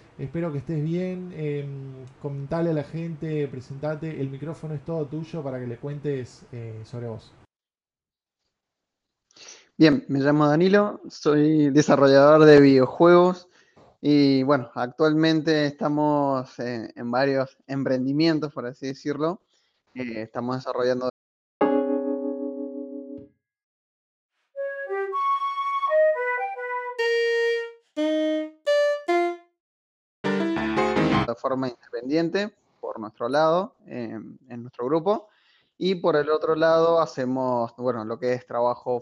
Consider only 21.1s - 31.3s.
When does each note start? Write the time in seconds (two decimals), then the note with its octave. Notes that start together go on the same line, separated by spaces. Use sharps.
21.61 C4 D4 G#4 C#5
24.55 C#5
24.87 G4
25.13 C#6
25.89 D#5
26.14 B4
26.38 G5
26.55 B4
26.99 A#4
27.97 D#4
28.67 D5
29.08 F4
30.24 D3 G3 D4 A#4 A6
30.40 E4
30.56 D2 E4 A6
30.76 D2 F#4 G#4 C5 C7 C#7
30.96 E2 D#3 G#3 C4 E4
31.12 C2 G#2 G#3 G5 C6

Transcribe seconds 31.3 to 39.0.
de forma independiente por nuestro lado, en nuestro grupo. Y por el otro lado hacemos, bueno, lo que es trabajo